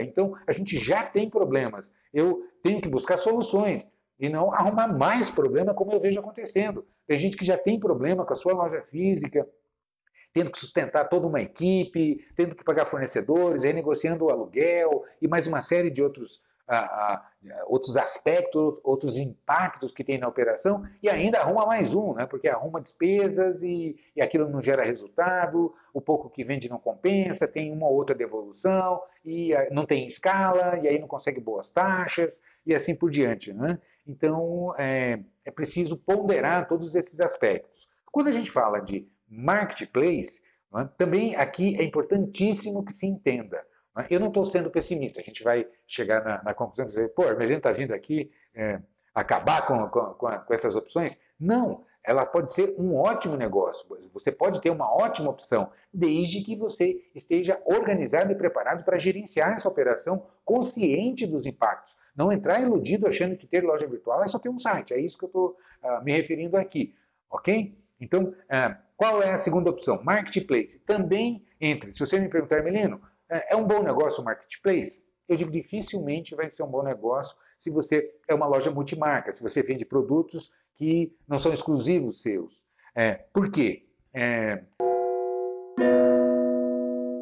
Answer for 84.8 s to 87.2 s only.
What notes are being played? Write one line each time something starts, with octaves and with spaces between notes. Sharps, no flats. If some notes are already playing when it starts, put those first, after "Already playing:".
Already playing: F#4 B4 F5 G#5
B3 F4 B4 D#5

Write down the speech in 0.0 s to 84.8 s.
Então, a gente já tem problemas. Eu tenho que buscar soluções e não arrumar mais problema, como eu vejo acontecendo. Tem gente que já tem problema com a sua loja física, tendo que sustentar toda uma equipe, tendo que pagar fornecedores, renegociando o aluguel e mais uma série de outros outros aspectos, outros impactos que tem na operação e ainda arruma mais um, né? porque arruma despesas e, e aquilo não gera resultado, o pouco que vende não compensa, tem uma outra devolução e a, não tem escala e aí não consegue boas taxas e assim por diante. Né? Então é, é preciso ponderar todos esses aspectos. Quando a gente fala de marketplace, né, também aqui é importantíssimo que se entenda eu não estou sendo pessimista, a gente vai chegar na, na conclusão de dizer, pô, a Merlin está vindo aqui é, acabar com, com, com, com, essas opções. Não, ela pode ser um ótimo negócio, você pode ter uma ótima opção, desde que você esteja organizado e preparado para gerenciar essa operação consciente dos impactos. Não entrar iludido achando que ter loja virtual é só ter um site, é isso que eu estou uh, me referindo aqui, ok? Então, uh, qual é a segunda opção? Marketplace. Também entre, se você me perguntar, Melino, é, é um bom negócio o marketplace? Eu digo dificilmente vai ser um bom negócio se você é uma loja multimarca, se você vende produtos que não são exclusivos seus. É, por quê? É,